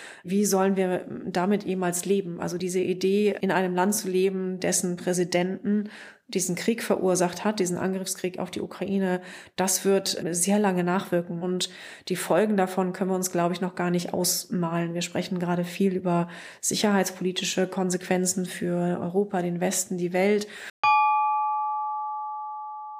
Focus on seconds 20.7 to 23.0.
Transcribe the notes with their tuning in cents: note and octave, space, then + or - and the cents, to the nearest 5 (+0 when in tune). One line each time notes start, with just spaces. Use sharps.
G#5 +45 D6 -15